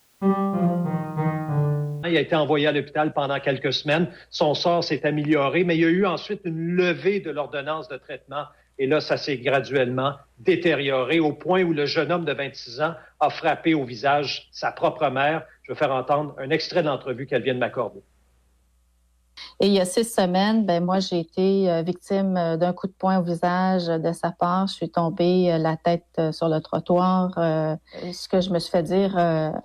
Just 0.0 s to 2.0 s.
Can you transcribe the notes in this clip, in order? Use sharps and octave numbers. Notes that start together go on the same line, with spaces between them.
G3
F3
D#3
D#3
D3